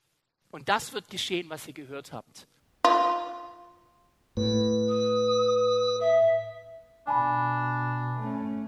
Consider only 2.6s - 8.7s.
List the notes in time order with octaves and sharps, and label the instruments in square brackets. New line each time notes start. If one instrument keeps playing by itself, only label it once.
[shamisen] F4
[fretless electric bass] A2 [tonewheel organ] B4
[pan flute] D#6
E5
[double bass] B2 [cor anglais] D4 [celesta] G#5 A5 B5
[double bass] A3 C#4